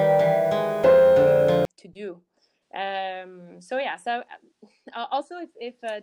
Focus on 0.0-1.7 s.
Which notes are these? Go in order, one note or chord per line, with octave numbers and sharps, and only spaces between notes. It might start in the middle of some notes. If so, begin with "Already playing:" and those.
Already playing: D#3 G3 B4
E3
G#3
F2 C5
D3
F3